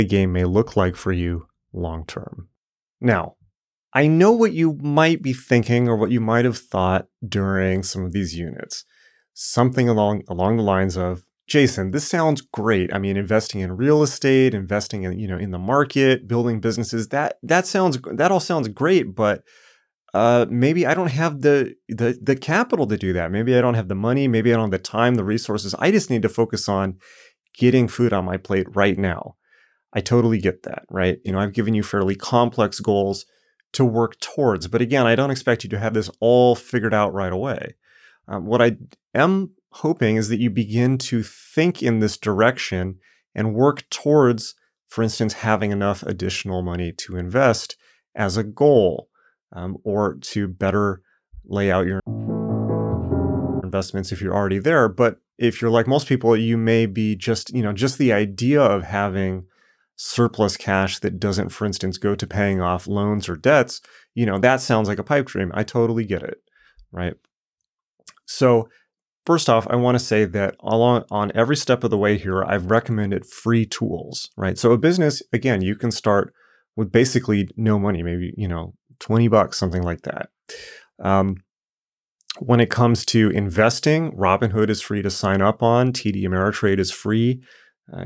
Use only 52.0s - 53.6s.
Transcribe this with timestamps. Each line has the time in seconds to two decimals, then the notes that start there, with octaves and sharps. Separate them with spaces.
52.06 A1
52.27 A2 E3 A3 E4
52.49 A1
52.68 A2 E3 A3 E4
52.89 F1
53.11 F2 C#3 G3
53.31 F1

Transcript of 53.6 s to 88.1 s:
investments if you're already there. But if you're like most people, you may be just, you know, just the idea of having surplus cash that doesn't, for instance, go to paying off loans or debts, you know, that sounds like a pipe dream. I totally get it. Right. So first off, I want to say that along on every step of the way here, I've recommended free tools, right? So a business, again, you can start with basically no money, maybe, you know, 20 bucks, something like that. Um, when it comes to investing, Robinhood is free to sign up on. TD Ameritrade is free. Uh,